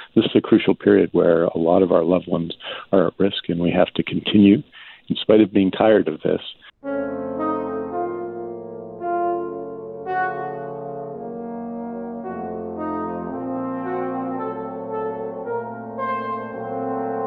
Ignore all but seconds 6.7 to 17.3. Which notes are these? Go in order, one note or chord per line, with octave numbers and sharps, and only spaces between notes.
F2 C#3 A3 C4 C#4
D#4
A2 F3 A#3 F4
F#2 C#3 A3 F4
C#3 F3 A3 F#4
F#2 D#3 F#3 A#3
F2 C3 F3 A3 F#4
D#4
A#2 F3 C4
F#4
A#2 F#3 A3 C4 A4
A4
A#2 A3 C4 A#4
C5
A#2 F#3 A3 C4